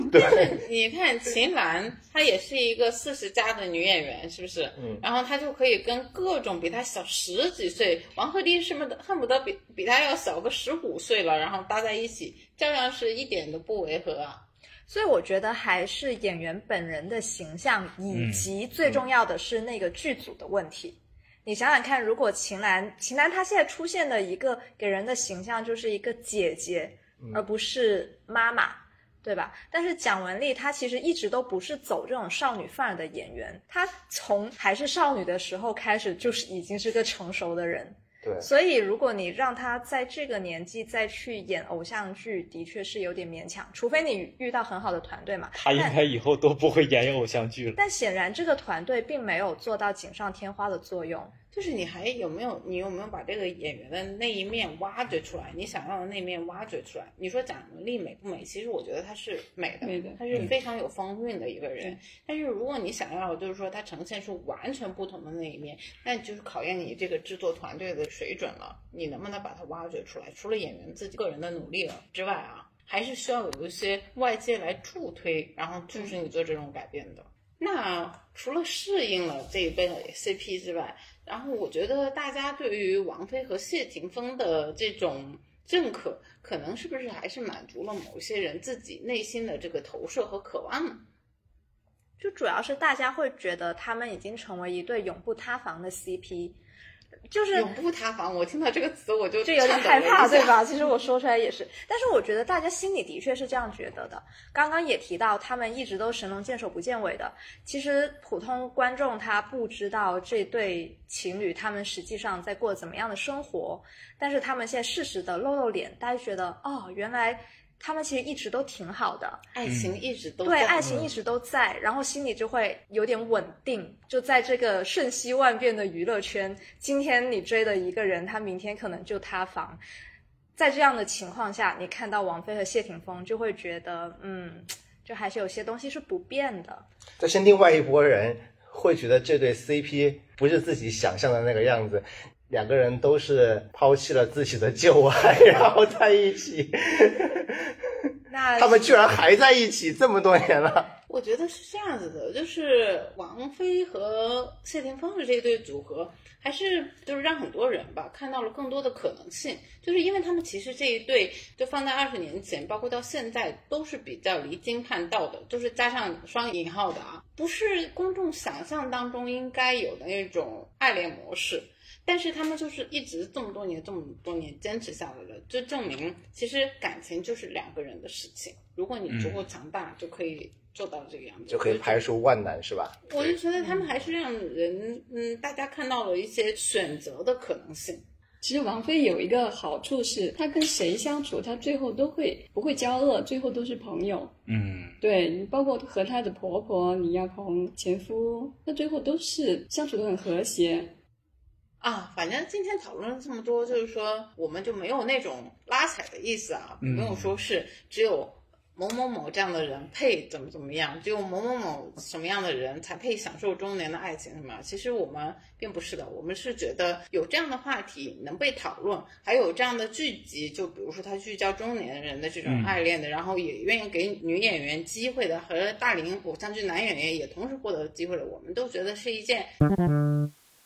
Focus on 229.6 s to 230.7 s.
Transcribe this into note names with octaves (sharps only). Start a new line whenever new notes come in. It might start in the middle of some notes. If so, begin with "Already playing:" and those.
D3
G3
F3
D3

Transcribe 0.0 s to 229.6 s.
对你看秦岚，她也是一个四十加的女演员，是不是？嗯然后她就可以跟各种比他小十几岁，王鹤棣是不是恨不得比比他要小个十五岁了，然后搭在一起，照样是一点都不违和啊。所以我觉得还是演员本人的形象，以及最重要的是那个剧组的问题。你想想看，如果秦岚，秦岚她现在出现的一个给人的形象就是一个姐姐，而不是妈妈，对吧？但是蒋雯丽她其实一直都不是走这种少女范儿的演员，她从还是少女的时候开始就是已经是个成熟的人。对，所以，如果你让她在这个年纪再去演偶像剧，的确是有点勉强。除非你遇到很好的团队嘛。她应该以后都不会 演偶像剧了。但显然这个团队并没有做到锦上添花的作用。就是你还有没有你有没有把这个演员的那一面挖掘出来？你想要的那一面挖掘出来？你说蒋雯丽美不美？其实我觉得她是美的，美的她是非常有风韵的一个人。但是如果你想要就是说她呈现出完全不同的那一面，那就是考验你这个制作团队的水准了。你能不能把它挖掘出来？除了演员自己个人的努力了之外啊，还是需要有一些外界来助推，然后促使你做这种改变的。那除了适应了这一对 CP 之外，然后我觉得大家对于王菲和谢霆锋的这种认可，可能是不是还是满足了某些人自己内心的这个投射和渴望呢？就主要是大家会觉得他们已经成为一对永不塌房的 CP，就是永不塌房，我听到这个词我就就有点害怕，对？吧？其实我说出来也是，但是我觉得大家心里的确是这样觉得的。刚刚也提到，他们一直都神龙见首不见尾的。其实普通观众他不知道这对情侣他们实际上在过怎么样的生活，但是他们现在适时的露露脸，大家觉得哦，原来他们其实一直都挺好的。爱情一直都对，爱情一直都在，然后心里就会有点稳定，就在这个瞬息万变的娱乐圈，今天你追的一个人，他明天可能就塌房。在这样的情况下，你看到王菲和谢霆锋，就会觉得，嗯，就还是有些东西是不变的。但是另外一拨人 会觉得这对 CP 不是自己想象的那个样子，两个人都是抛弃了自己的旧爱，然后在一起，那他们居然还在一起这么多年了。我觉得是这样子的，就是王菲和谢霆锋的这对组合，还是就是让很多人吧看到了更多的可能性，就是因为他们其实这一对就放在二十年前，包括到现在都是比较离经叛道的，就是加上双引号的啊，不是公众想象当中应该有的那种爱恋模式。但是他们就是一直这么多年这么多年坚持下来了，就证明其实感情就是两个人的事情。如果你足够强大，就可以做到这个样子，就可以排除万难，是吧？我就觉得他们还是让人嗯，大家看到了一些选择的可能性。其实王菲有一个好处是，她跟谁相处，她最后都会不会交恶，最后都是朋友。嗯，对，包括和她的婆婆李亚鹏前夫，那最后都是相处的很和谐。啊，反正今天讨论了这么多，就是说我们就没有那种拉踩的意思啊，没有说是只有。某某某这样的人配怎么怎么样？只有某某某什么样的人才配享受中年的爱情？什么？其实我们并不是的，我们是觉得有这样的话题能被讨论，还有这样的剧集，就比如说他聚焦中年人的这种爱恋的，然后也愿意给女演员机会的，和大龄偶像剧男演员也同时获得机会的，我们都觉得是一件。